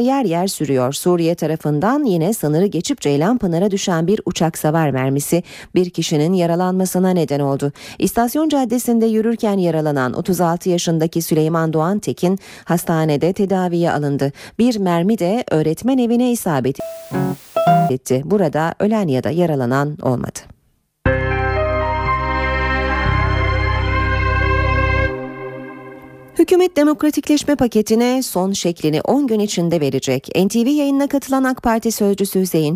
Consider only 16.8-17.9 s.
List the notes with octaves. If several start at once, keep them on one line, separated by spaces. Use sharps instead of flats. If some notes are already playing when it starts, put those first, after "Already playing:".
Already playing: E5
D2 C#3 F#3
E5
E3 G3 F5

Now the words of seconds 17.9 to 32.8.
etti. Burada ölen ya da yaralanan olmadı. Hükümet demokratikleşme paketine son şeklini 10 gün içinde verecek. NTV yayınına katılan AK Parti sözcüsü Hüseyin